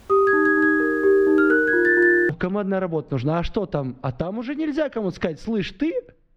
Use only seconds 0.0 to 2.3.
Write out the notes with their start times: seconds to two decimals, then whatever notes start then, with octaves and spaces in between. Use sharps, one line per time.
0.10 G4 D#6
0.27 G#6
0.33 D#4
0.45 G#6
0.57 D#4
0.62 G#6
0.80 A#4
1.03 G4
1.27 D#4
1.38 F6
1.50 A#4 F#6
1.67 G#6
1.73 F4
1.85 A6
1.97 F4
2.02 A6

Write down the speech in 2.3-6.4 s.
О, командная работа нужна. А что там? А там уже нельзя кому-то сказать, слышь, ты,